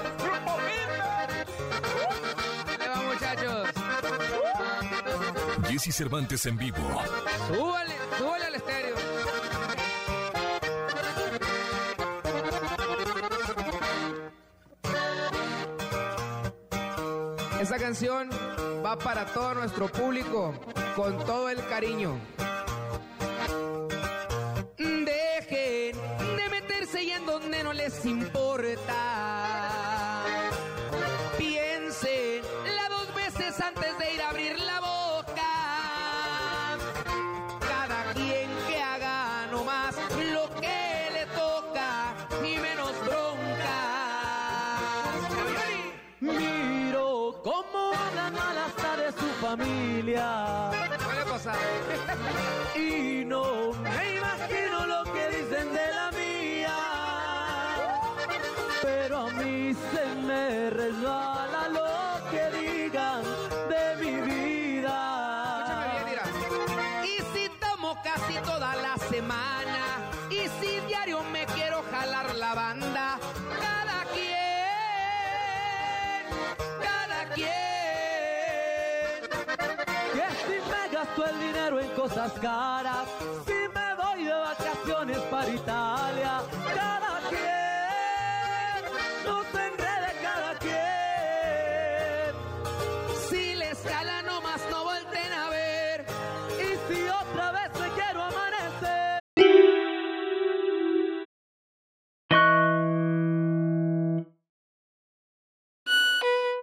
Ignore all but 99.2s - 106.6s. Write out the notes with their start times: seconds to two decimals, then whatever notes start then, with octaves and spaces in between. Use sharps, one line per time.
99.37 E4 F#4 G4
102.31 E3 D#5 C#6 F#6
105.88 F#6
106.23 B4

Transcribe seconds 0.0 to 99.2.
Grupo muchachos. Jesse Cervantes en vivo. Súbale, súbale al estéreo. Esa canción va para todo nuestro público con todo el cariño. Dejen de meterse y en donde no les importa. Dinero en